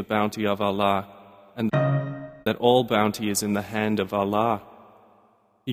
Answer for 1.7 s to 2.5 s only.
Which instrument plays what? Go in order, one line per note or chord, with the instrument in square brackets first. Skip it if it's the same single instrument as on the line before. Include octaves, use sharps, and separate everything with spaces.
[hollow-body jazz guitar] C#3 D#5